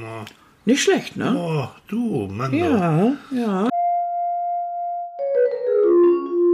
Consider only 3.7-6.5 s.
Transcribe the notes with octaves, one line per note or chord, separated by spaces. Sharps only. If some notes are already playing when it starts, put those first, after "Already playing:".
Already playing: F5
C#5
B4
B4
A#4
G#4
F4
C#4
F4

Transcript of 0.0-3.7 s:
Nicht schlecht, ne? Oh, du, Mann. Ja, ja.